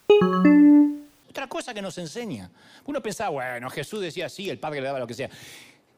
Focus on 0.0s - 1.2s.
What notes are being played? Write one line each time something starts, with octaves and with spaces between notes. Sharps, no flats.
G#4
F#3
F#3
D4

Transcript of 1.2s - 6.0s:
Otra cosa que nos enseña. Uno pensaba, bueno, Jesús decía así, el Padre le daba lo que sea.